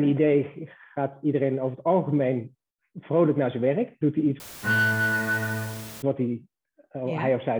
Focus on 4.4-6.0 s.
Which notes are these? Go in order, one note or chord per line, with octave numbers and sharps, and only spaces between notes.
A2 F#6